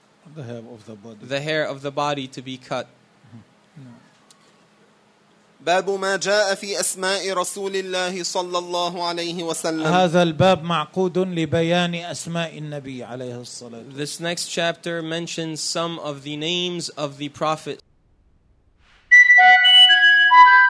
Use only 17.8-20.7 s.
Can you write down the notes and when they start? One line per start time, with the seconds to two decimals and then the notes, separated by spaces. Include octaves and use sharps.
19.11 B6
19.38 F#5
19.64 F#7
19.89 G#6
20.30 B5
20.46 G6